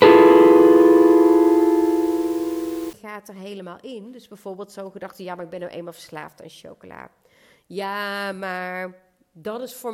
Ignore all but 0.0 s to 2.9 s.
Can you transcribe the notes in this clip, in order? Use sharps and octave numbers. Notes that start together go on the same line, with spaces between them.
E4 F4 G#4 A4 B4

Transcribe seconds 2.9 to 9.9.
gaat er helemaal in. Dus bijvoorbeeld zo'n gedachte, ja, maar ik ben nou eenmaal verslaafd aan chocola. Ja, maar dat is voor